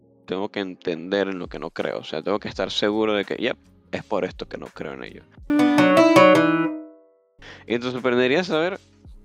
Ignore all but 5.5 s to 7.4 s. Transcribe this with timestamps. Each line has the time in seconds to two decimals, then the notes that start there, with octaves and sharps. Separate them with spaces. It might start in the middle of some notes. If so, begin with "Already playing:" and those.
Already playing: D4
5.59 B3
5.78 F#3
5.97 D#4 E4
6.16 F#3
6.35 E3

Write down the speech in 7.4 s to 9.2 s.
Y te sorprendería saber